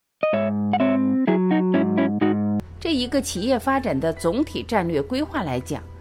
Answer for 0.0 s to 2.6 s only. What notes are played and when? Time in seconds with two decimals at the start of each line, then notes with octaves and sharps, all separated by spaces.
0.23 D#5
0.33 G#2 C#5 E5
0.73 F#5
0.80 C4 C#5 E5
1.27 F#3 E4 G#4
1.51 D#4 F#4
1.74 G#2 C#4 E4
1.98 C#4 E4
2.21 G#2 D#4 F#4